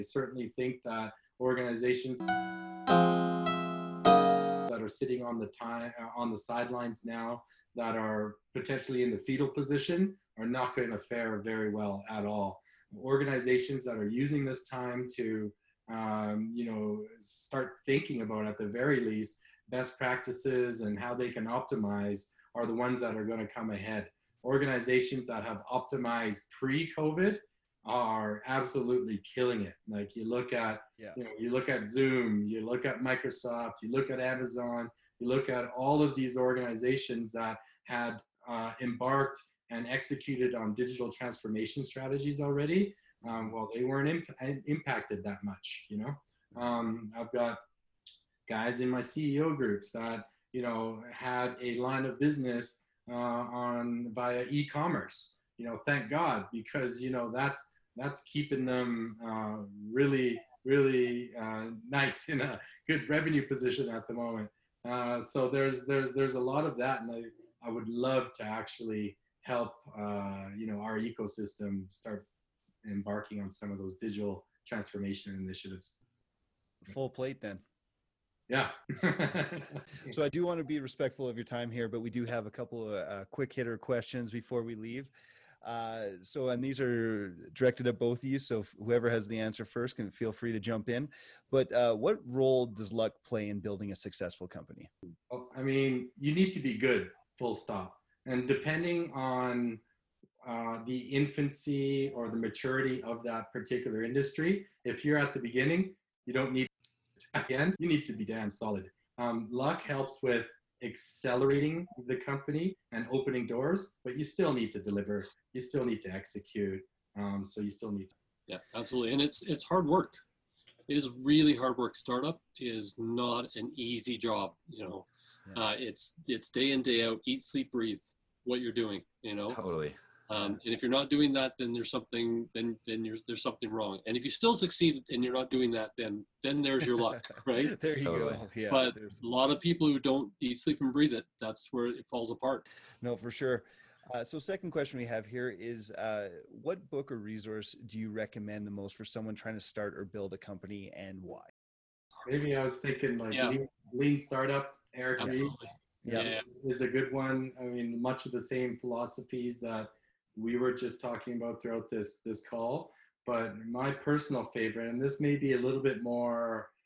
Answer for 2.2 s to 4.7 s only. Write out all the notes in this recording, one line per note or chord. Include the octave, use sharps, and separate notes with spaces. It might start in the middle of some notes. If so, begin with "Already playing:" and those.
Already playing: F#3 E4
F#5
F3 G#3 C4
E5
C#3 F#3 A#3 D#4 D#5